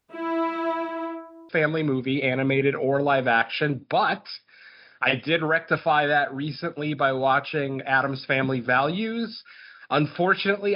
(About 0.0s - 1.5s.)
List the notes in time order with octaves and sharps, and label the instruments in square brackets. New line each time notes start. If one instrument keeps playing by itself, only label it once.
[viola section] E4